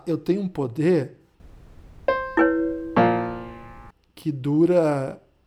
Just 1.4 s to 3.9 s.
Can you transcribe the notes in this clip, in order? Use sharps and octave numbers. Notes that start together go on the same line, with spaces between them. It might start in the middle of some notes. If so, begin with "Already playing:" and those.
C5
E4 B4 C#5
A#2 F3